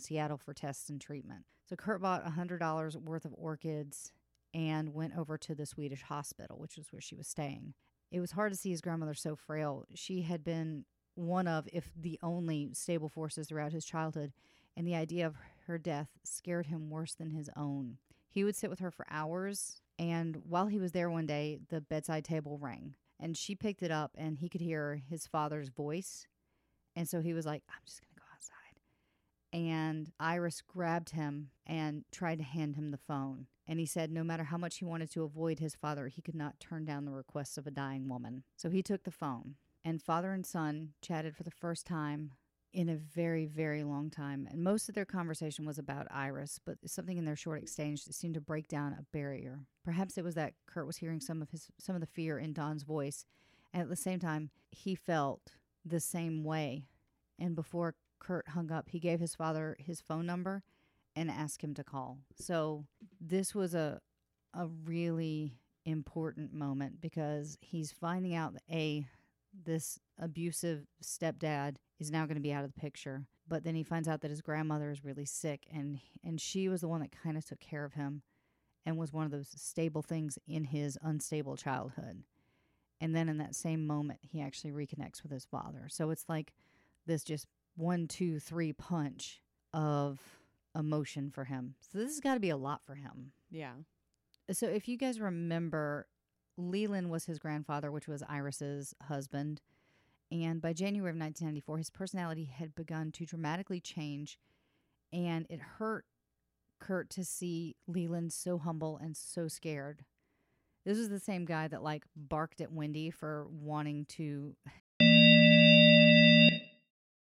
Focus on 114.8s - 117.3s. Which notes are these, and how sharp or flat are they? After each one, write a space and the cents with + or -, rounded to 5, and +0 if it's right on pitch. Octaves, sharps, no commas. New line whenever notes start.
E3 +0 A#3 -20 D5 +35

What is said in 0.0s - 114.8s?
seattle for tests and treatment. So kurt bought $100 worth of orchids and went over to the swedish hospital which was where she was staying it was hard to see his grandmother so frail she had been one of if the only stable forces throughout his childhood and the idea of her death scared him worse than his own. He would sit with her for hours, and while he was there one day, the bedside table rang, and she picked it up, and he could hear his father's voice. And so he was like, I'm just going to go outside. And Iris grabbed him and tried to hand him the phone. And he said no matter how much he wanted to avoid his father, he could not turn down the requests of a dying woman. So he took the phone, and father and son chatted for the first time in a very, very long time. And most of their conversation was about Iris, but something in their short exchange seemed to break down a barrier. Perhaps it was that Kurt was hearing some of his some of the fear in Don's voice, and at the same time, he felt the same way. And before Kurt hung up, he gave his father his phone number and ask him to call. So this was a a really important moment because he's finding out that a this abusive stepdad is now going to be out of the picture. But then he finds out that his grandmother is really sick, and and she was the one that kind of took care of him, and was one of those stable things in his unstable childhood. And then in that same moment, he actually reconnects with his father. So it's like this just one, two, three punch of emotion for him. So this has got to be a lot for him. Yeah. So if you guys remember, Leland was his grandfather, which was Iris's husband. And by January of 1994, his personality had begun to dramatically change. And it hurt Kurt to see Leland so humble and so scared. This was the same guy that like barked at Wendy for wanting to